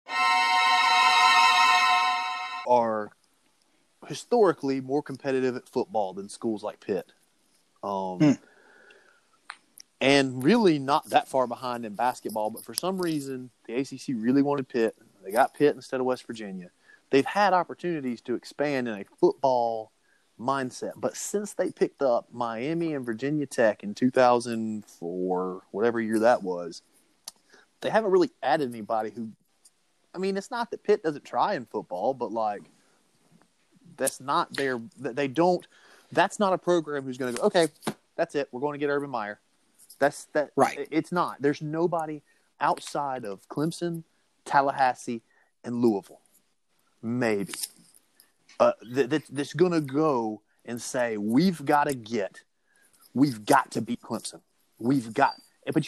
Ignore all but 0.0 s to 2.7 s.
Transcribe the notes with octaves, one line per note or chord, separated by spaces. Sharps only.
F#5 A#5 C6 E6